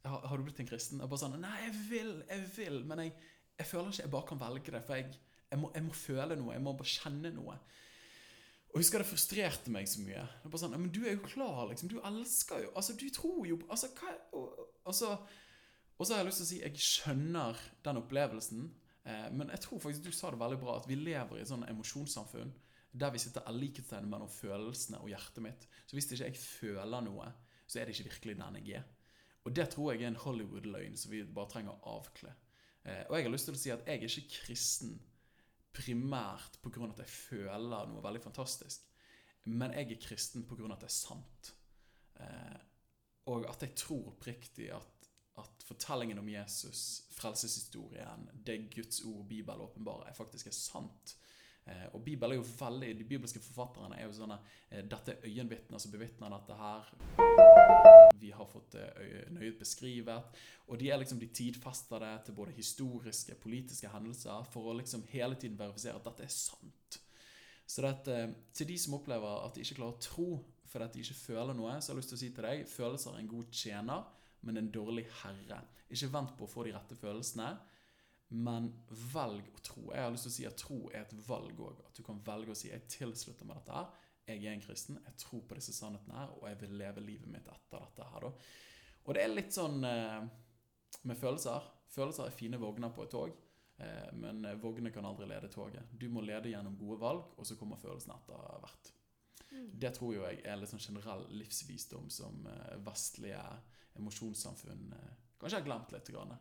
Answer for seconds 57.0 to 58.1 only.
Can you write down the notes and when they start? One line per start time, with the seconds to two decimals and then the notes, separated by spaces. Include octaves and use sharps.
57.19 A#4
57.38 E5
57.56 F5
57.69 A4
57.85 E5